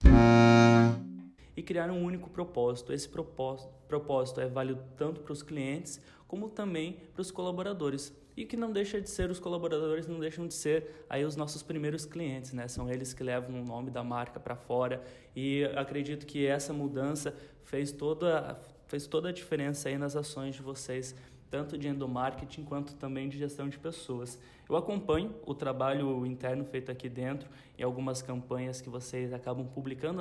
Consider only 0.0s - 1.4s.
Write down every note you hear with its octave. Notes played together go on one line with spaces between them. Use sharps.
A#2 F#3 C4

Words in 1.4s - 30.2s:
e criaram um único propósito. Esse propósito é válido tanto para os clientes como também para os colaboradores. E que não deixa de ser, os colaboradores não deixam de ser aí os nossos primeiros clientes, né? São eles que levam o nome da marca para fora e acredito que essa mudança fez toda, fez toda a diferença aí nas ações de vocês tanto de endomarketing quanto também de gestão de pessoas. Eu acompanho o trabalho interno feito aqui dentro e algumas campanhas que vocês acabam publicando